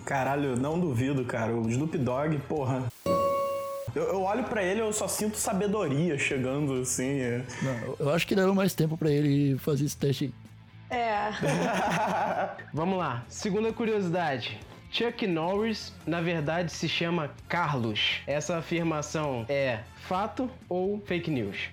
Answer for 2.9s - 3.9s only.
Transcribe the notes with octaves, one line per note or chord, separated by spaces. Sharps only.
C#5